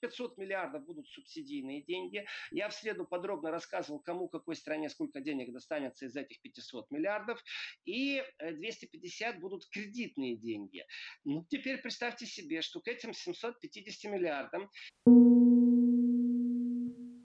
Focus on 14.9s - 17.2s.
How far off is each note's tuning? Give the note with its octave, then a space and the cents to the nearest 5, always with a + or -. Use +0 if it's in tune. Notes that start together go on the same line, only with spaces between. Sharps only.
B3 -30 A#4 +0